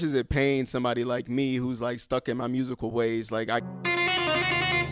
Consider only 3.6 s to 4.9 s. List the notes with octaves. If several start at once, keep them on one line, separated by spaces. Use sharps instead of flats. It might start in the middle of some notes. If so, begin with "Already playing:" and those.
Already playing: F2 C3 F#3
F4
F4
F#4
F1 D#2 D#3 F4
D#4
F4
F#4
F4
F#4
F4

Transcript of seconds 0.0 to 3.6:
as it pains somebody like me who's like stuck in my musical ways, like I